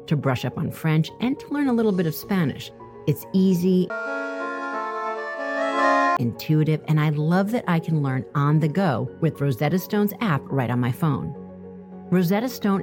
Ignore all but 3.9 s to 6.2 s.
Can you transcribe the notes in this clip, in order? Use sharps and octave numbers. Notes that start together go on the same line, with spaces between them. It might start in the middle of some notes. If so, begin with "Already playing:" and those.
Already playing: A3 A#4
C#4
F4
A#4
A3 A4
A4
A3
D5
C#4 D5
D#5
E5
F4
D5
D#5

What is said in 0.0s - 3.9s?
to brush up on French and to learn a little bit of Spanish. It's easy,